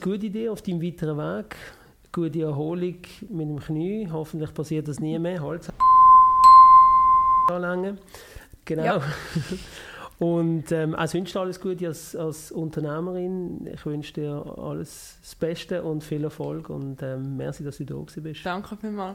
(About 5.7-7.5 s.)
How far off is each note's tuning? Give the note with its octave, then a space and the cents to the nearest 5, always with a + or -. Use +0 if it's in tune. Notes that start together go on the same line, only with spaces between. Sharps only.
C6 -20
C6 -10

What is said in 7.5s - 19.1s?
anlängen. Genau. Ja. Und ähm, auch sonst alles Gute als, als Unternehmerin. Ich wünsche dir alles das Beste und viel Erfolg. Und ähm, merci, dass du da gewesen bist. Danke vielmals.